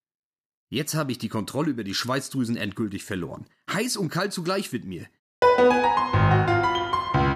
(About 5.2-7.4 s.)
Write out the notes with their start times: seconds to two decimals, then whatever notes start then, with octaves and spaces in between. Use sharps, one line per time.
5.42 B4
5.58 B3
5.70 G#5
5.84 A#5
5.97 C6
6.13 G#1
6.31 F#4
6.48 F4
6.63 B5
6.75 G7
6.93 C6
7.14 C#2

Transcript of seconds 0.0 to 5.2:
Jetzt habe ich die Kontrolle über die Schweißdrüsen endgültig verloren. Heiß und kalt zugleich mit mir.